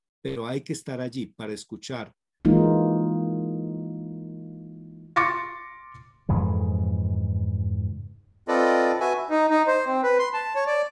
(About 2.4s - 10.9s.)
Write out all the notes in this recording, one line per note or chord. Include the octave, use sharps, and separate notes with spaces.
E3 G#3 A#3 D#4 F4
C6 D6 A6 A#6 C#7
F2 G#2 C#3 E3
C4 F4 A4 B4 D5 D#5
F#4 B4 E5 G#5
D#4
D#4
C5
C4
B4
C6
A5
C#5
D5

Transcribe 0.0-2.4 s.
pero hay que estar allí para escuchar,